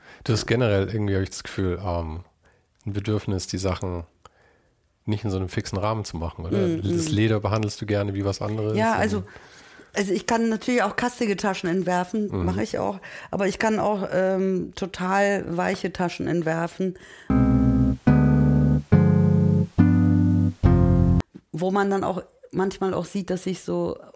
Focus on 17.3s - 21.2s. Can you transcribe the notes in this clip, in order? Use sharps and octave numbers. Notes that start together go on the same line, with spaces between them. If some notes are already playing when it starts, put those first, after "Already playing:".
Already playing: C2 B2 G#3 C4
D2 D3 G#3 B3
G2 D3 F3 G#3
G2 F3 B3 D4
G1 F2 C3 F3